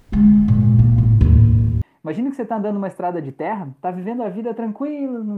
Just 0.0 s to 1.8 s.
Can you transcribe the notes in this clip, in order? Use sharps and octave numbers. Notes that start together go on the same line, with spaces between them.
D3 G#3
A#2
A#3
A2
D#2 A2